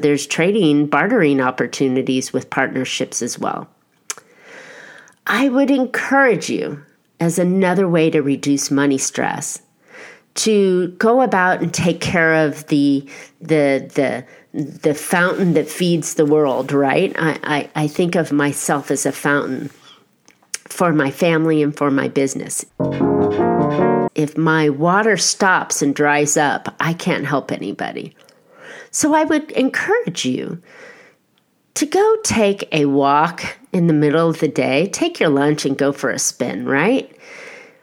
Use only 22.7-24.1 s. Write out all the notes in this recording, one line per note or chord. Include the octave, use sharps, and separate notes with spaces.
F#1
F#2 F3 G#3
G#2
F3 A#3
D3
F#3 A#3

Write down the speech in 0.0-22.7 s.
there's trading, bartering opportunities with partnerships as well. I would encourage you as another way to reduce money stress to go about and take care of the the the the fountain that feeds the world, right? I, I, I think of myself as a fountain for my family and for my business.